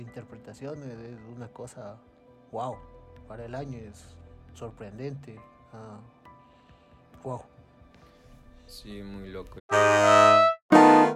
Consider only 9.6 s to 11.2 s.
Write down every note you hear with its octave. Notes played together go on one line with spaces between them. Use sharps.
G#2 G4 D#5
E5
D#3 A3 B3 D#4 F4 A5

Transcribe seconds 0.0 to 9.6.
de interpretaciones es una cosa wow. Para el año es sorprendente. wow. Ah, Sí, muy loco,